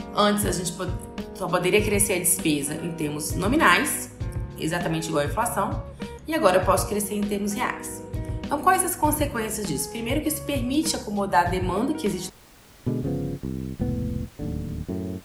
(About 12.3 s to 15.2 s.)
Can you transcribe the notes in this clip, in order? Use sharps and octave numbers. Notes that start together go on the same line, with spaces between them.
B2 D3 G#3
G1 C#3 F3 B3
C2
F1 C#2 A2 B3
D1 D#2 D3
F#2 A2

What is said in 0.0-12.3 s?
Antes a gente só poderia crescer a despesa em termos nominais, exatamente igual à inflação, e agora eu posso crescer em termos reais. Então, quais as consequências disso? Primeiro, que isso permite acomodar a demanda que existe